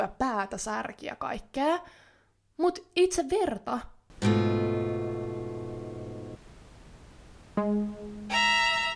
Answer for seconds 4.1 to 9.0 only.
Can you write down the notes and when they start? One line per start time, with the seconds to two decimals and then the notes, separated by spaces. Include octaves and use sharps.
4.22 G#2 B2 A3 F4
7.57 G#3
8.30 E5 A#5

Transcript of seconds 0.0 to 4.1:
ja päätä särki ja kaikkea. Mut itse verta